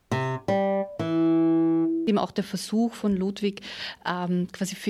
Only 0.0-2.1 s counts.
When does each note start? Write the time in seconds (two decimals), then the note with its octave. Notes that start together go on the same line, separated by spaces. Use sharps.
0.11 C3
0.48 G3
0.99 E3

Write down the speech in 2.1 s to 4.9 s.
eben auch der Versuch von Ludwig, ähm, quasi für